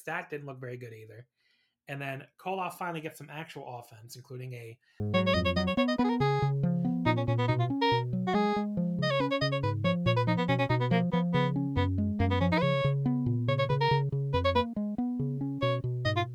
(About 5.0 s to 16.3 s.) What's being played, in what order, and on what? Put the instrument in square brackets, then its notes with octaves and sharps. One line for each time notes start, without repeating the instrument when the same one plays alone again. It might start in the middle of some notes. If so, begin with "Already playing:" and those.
Already playing: [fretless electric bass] G#2
[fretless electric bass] F#3 [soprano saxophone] C#5
[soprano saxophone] C#5
[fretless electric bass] F2 [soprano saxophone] D#5
[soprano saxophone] C#5
[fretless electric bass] F#3 [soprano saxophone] D#5
[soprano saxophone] C#5
[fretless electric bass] B3 [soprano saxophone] C#5
[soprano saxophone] D#5
[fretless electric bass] B3 [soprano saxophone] B4
[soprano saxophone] G#4
A#4
[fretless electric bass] C#3 [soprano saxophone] G#4
[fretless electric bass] C#3
F3
B3
[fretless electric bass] A#2 [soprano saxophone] D#4
[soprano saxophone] C#4
[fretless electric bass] A#2 [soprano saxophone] C#4
[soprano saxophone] B3
[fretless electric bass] B2 [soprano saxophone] D#4
[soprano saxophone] F4
[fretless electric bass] C#4
[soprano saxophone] A#4
[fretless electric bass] B2
F#3
[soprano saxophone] F#4
[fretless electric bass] G#3 [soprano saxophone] G#4
[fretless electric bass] G#3
F3
[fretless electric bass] C#3 [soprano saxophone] D#5
[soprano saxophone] C#5
[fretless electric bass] C#4 [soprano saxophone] B4
[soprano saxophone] C#5
[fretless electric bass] C#3 [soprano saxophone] D#5
[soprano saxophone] C#5
[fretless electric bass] G#2 [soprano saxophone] B4
[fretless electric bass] F3 [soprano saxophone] C#5
[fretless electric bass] A#2 [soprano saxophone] C#5
[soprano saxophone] B4
[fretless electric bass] F3 [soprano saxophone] D#4
[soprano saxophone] B3
[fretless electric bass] B2 [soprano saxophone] C#4
[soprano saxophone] C#4
[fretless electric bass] B2 [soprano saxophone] D#4
[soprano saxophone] B3
[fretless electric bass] F3 [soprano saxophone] A#3
[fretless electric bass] F3 [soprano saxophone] B3
[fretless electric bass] C#3 [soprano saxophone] B3
[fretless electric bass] C#4
[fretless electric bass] F#2 [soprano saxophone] B3
[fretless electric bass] G#3
[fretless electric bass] F#2 [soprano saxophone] A#3
[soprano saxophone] B3
[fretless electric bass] F3 [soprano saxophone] C#4
[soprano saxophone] D#4
B4
[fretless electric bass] C#3 [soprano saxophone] C#5
[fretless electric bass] C#3
B3
A#2
[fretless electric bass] C#3 [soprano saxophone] C#5
[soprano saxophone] C#5
[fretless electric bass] C#3 [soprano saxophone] B4
[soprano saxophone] A#4
[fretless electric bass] C#3
C#3
[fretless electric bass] F2 [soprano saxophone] B4
[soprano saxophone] C#5
[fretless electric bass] A#3 [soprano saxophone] B4
[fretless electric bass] G#3
B3
C#3
C#4
[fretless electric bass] B2 [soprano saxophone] C#5
[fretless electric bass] B2
[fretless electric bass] G#2 [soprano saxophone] D#5
[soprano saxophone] F4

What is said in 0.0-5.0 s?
That didn't look very good either. And then Koloff finally gets some actual offense, including a